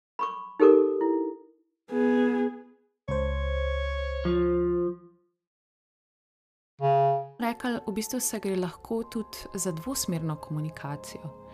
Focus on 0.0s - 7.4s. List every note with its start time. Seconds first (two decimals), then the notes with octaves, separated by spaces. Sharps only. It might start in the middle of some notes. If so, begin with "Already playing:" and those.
0.19 B5 C#6 D6
0.60 D#4 G4 A4 A#4 D6
1.01 E4
1.91 B3 G#4
3.08 C#2 C5 C#5
4.25 F3
6.81 C#3